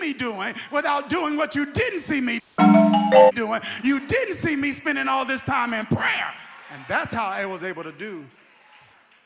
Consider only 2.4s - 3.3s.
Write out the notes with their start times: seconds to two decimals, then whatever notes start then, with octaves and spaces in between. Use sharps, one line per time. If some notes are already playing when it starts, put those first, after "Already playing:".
2.58 F#3 G#3 D4 F#5 A#5
2.74 E5
2.93 G#5
3.12 C5 D#5 G5 A5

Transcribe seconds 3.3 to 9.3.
doing. You didn't see me spending all this time in prayer. And that's how I was able to do